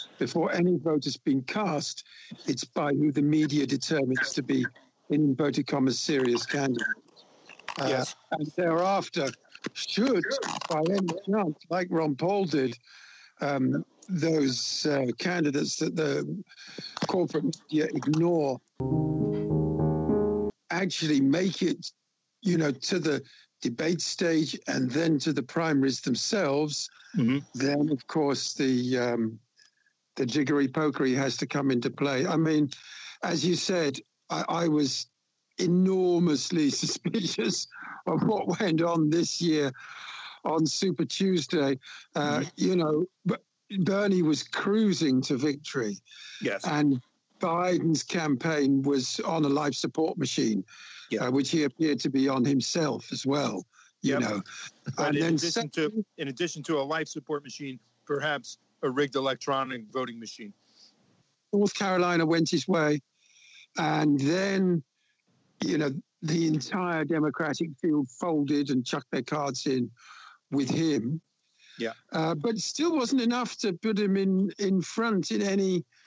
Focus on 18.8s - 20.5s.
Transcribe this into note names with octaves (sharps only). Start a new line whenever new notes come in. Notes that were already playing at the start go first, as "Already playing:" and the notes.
Already playing: D2 C3
D#3
G#3
D#2
D#2
G#3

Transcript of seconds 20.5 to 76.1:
actually make it, you know, to the debate stage and then to the primaries themselves, mm-hmm. then of course the um, the jiggery pokery has to come into play. I mean, as you said, I, I was enormously suspicious of what went on this year on Super Tuesday. Uh, mm-hmm. You know, Bernie was cruising to victory. Yes. And Biden's campaign was on a life support machine, yeah. uh, which he appeared to be on himself as well. You yep. know, but and in then addition to in addition to a life support machine, perhaps a rigged electronic voting machine. North Carolina went his way, and then you know the entire Democratic field folded and chucked their cards in with him. Yeah, uh, but still wasn't enough to put him in in front in any